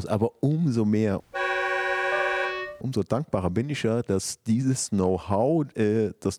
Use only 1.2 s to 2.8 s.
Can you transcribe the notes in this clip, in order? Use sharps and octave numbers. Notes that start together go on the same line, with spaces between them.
F#4 B4 C#5 G5
D5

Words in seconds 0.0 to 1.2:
aber umso mehr,